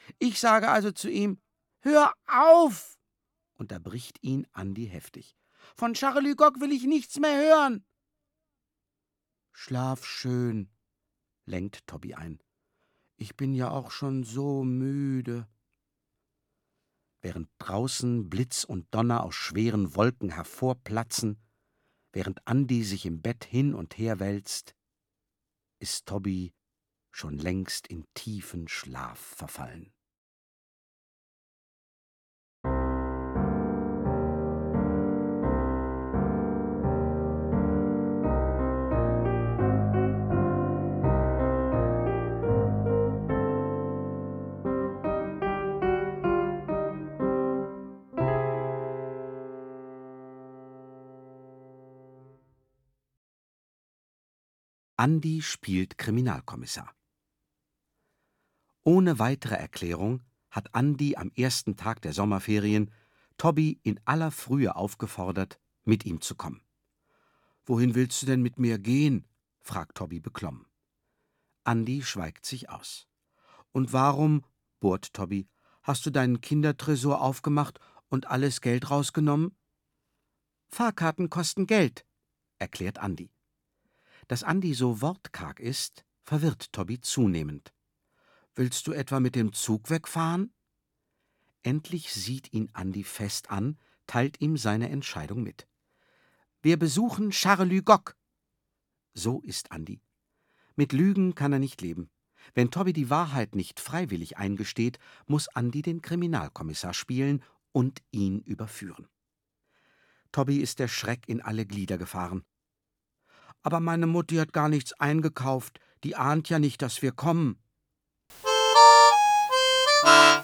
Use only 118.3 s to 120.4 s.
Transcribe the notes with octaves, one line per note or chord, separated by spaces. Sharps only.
A4 C5
A#4 D5
G#5
C5
D5
D3 E4 F6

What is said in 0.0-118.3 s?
Ich sage also zu ihm: Hör auf! unterbricht ihn Andi heftig. Von Charlie Gock will ich nichts mehr hören. Schlaf schön, lenkt Tobby ein. Ich bin ja auch schon so müde. Während draußen Blitz und Donner aus schweren Wolken hervorplatzen, während Andi sich im Bett hin und her wälzt, ist Tobby schon längst in tiefen Schlaf verfallen. Andi spielt Kriminalkommissar. Ohne weitere Erklärung hat Andi am ersten Tag der Sommerferien Tobby in aller Frühe aufgefordert, mit ihm zu kommen. Wohin willst du denn mit mir gehen? fragt Tobby beklommen. Andi schweigt sich aus. Und warum, bohrt Tobby, hast du deinen Kindertresor aufgemacht und alles Geld rausgenommen? Fahrkarten kosten Geld, erklärt Andi. Dass Andi so wortkarg ist, verwirrt Tobby zunehmend. Willst du etwa mit dem Zug wegfahren? Endlich sieht ihn Andi fest an, teilt ihm seine Entscheidung mit. Wir besuchen Charlie Gock. So ist Andi. Mit Lügen kann er nicht leben. Wenn Tobby die Wahrheit nicht freiwillig eingesteht, muss Andi den Kriminalkommissar spielen und ihn überführen. Tobby ist der Schreck in alle Glieder gefahren. Aber meine Mutti hat gar nichts eingekauft, die ahnt ja nicht, dass wir kommen.